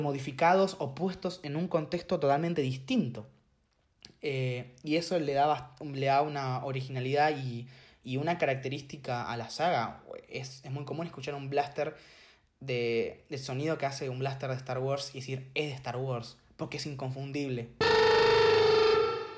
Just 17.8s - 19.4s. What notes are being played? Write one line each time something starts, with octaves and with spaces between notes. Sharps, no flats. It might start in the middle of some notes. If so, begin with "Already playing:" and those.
A4 A#4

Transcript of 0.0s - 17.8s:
modificados o puestos en un contexto totalmente distinto. Eh, y eso le da, le da una originalidad y, y, una característica a la saga. Es, es muy común escuchar un blaster de, del sonido que hace un blaster de Star Wars y decir es de Star Wars, porque es inconfundible.